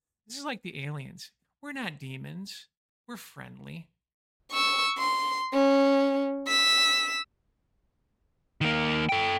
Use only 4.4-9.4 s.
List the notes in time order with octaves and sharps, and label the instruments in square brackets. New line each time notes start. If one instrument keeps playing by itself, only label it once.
[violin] C#6 E6
C6
C#4
E6 B6
[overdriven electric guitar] D#3 A#3
A4 G5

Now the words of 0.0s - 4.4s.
This is like the aliens. We're not demons we're friendly,